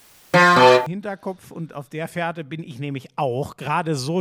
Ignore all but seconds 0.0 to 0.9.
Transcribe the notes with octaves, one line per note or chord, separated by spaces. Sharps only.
F3
B2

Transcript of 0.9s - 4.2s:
Hinterkopf und auf der Fährte bin ich nämlich auch gerade so